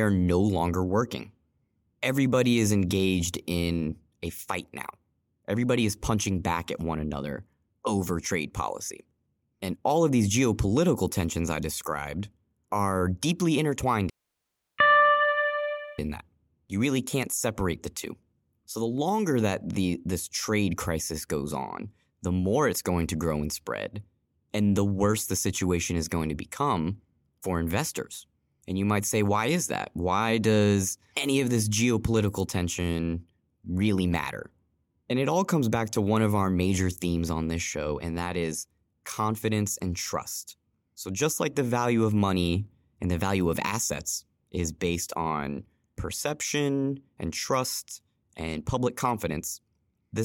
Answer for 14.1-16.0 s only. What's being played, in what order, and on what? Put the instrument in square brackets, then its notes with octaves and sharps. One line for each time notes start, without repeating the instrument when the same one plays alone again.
[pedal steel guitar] D5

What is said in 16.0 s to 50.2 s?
in that. You really can't separate the two. So the longer that the this trade crisis goes on, the more it's going to grow and spread, and the worse the situation is going to become for investors. And you might say, why is that? Why does any of this geopolitical tension really matter. And it all comes back to one of our major themes on this show, and that is confidence and trust. So, just like the value of money and the value of assets is based on perception and trust and public confidence, the